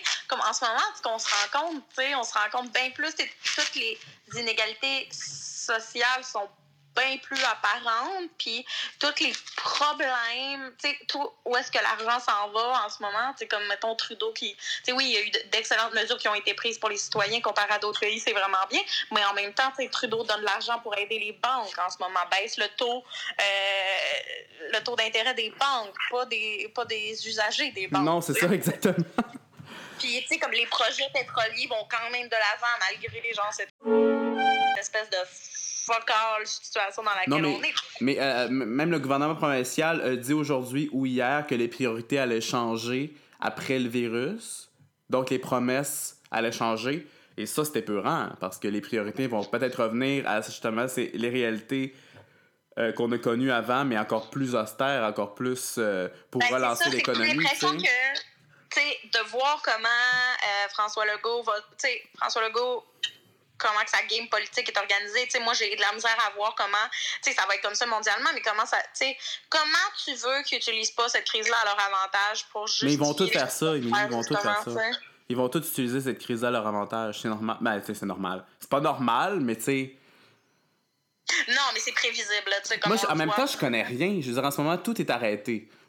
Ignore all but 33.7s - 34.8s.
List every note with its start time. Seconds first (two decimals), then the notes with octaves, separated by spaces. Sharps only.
33.83 A#3 C#4 A4 A#4
34.35 G5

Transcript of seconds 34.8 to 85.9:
espèce de fuck all situation dans laquelle Non, mais, on est. mais euh, même le gouvernement provincial a dit aujourd'hui ou hier que les priorités allaient changer après le virus. Donc, les promesses allaient changer. Et ça, c'était peurant, parce que les priorités vont peut-être revenir à justement c'est les réalités euh, qu'on a connues avant, mais encore plus austères, encore plus euh, pour Ben, relancer j'ai l'économie. tu l'impression que, tu sais, de voir comment euh, François Legault va, tu sais, François Legault, comment que sa game politique est organisée, tu sais, moi, j'ai de la misère à voir comment, tu sais, ça va être comme ça mondialement, mais comment ça, tu sais, comment tu veux qu'ils n'utilisent pas cette crise-là à leur avantage pour juste. Mais ils vont tous faire ça, Émilie, ils vont tous faire ça. Ils vont tous utiliser cette crise-là à leur avantage. C'est normal. Ben, tu sais, c'est normal. C'est pas normal, mais tu sais. Non, mais c'est prévisible, tu sais, Moi, en même voit. temps, je connais rien. Je veux dire, en ce moment, tout est arrêté.